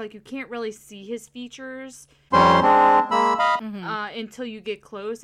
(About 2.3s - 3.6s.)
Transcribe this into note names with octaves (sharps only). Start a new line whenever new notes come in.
F2 G3 C#4 C5 C6
G#3 C4 D4
G#3 A#3 B5 E6
D#5 F5 B5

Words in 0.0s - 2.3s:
Like you can't really see his features